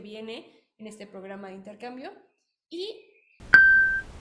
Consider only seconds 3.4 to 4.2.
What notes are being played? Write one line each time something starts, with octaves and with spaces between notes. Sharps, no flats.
G6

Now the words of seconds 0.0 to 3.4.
viene en este programa de intercambio. Y